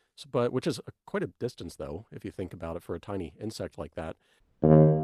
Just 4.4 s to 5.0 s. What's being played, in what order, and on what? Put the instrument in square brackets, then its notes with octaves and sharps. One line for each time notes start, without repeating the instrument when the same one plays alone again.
[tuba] D#2